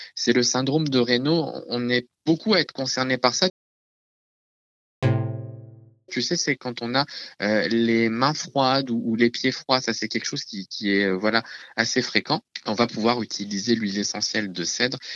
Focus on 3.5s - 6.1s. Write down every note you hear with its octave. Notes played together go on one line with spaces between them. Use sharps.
A2 C3